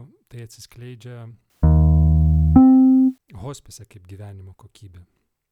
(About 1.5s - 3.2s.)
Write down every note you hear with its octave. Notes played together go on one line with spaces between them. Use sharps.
D#2
C4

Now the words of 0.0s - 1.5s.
tai atsiskleidžia